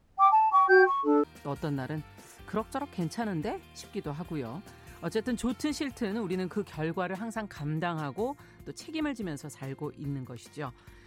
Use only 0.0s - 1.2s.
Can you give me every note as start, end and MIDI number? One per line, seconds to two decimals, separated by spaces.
0.18 0.27 79
0.18 0.27 86
0.31 0.52 81
0.53 0.67 79
0.53 0.67 85
0.68 0.83 66
0.68 0.83 79
0.68 0.83 91
0.87 0.99 85
1.02 1.19 62
1.02 1.19 69